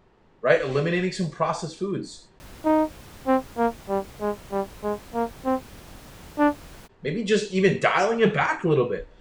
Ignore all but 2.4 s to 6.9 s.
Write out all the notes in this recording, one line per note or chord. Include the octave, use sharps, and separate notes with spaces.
D#4
C4
A#3
G3
G#3
G3
G#3
A#3
C4
D4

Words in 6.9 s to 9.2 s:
Maybe just even dialing it back a little bit.